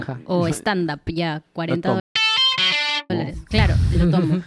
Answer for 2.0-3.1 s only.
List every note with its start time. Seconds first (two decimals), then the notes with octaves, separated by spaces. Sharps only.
2.16 A4
2.38 C5
2.58 F#3
2.72 D4